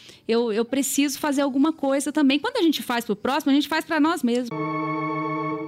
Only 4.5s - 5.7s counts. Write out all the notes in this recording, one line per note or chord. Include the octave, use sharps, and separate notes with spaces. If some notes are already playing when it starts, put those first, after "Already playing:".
D#3 A4 C#6